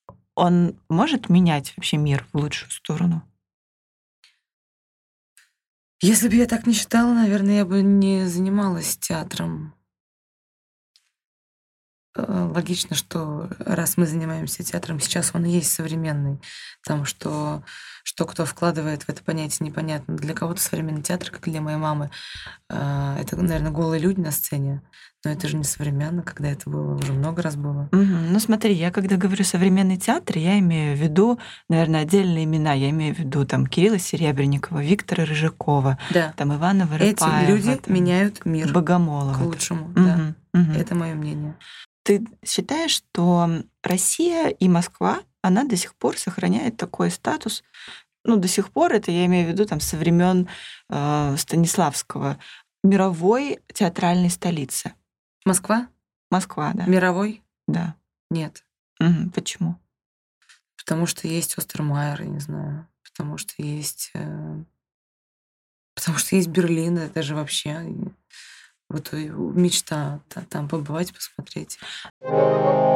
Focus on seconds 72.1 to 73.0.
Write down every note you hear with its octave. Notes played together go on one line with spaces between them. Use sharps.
C3 D#3 G#3 C4 C5
C#5
D#5
C#5